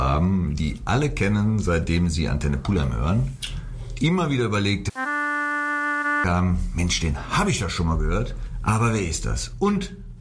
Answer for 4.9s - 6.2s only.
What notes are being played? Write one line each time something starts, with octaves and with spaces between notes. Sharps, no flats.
C4
D4
D4